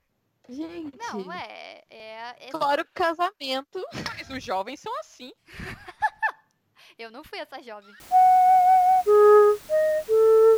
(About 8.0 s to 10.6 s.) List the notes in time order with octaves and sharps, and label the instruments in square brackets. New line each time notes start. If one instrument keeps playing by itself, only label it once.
[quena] F#5
G#4
D#5
A4